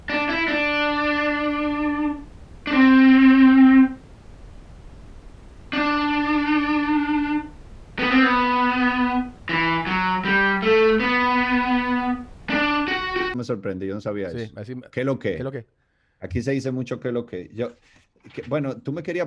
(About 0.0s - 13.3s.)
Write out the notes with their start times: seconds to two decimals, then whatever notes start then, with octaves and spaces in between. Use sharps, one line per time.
0.10 D4
0.29 E4
0.48 D4
2.67 D4
2.73 C4
5.73 D4
7.99 B3
8.11 C4
8.23 B3
9.49 E3
9.87 F#3
10.25 G3
10.62 A3
11.00 B3
12.50 D4
12.88 F#4
13.16 F#4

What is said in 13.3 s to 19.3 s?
me sorprende, yo no sabía sí, eso. así ¿Qué lo que? ¿Qué es lo que? Aquí se dice mucho qué lo que. Yo, que- bueno, tú me querías